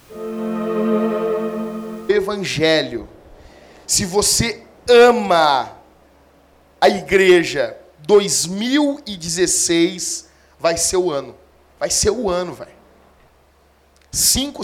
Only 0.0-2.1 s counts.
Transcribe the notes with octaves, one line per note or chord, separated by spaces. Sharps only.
F3 A3 D#5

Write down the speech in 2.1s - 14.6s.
Evangelho, se você ama a igreja, 2016 vai ser o ano. Vai ser o ano, velho. Cinco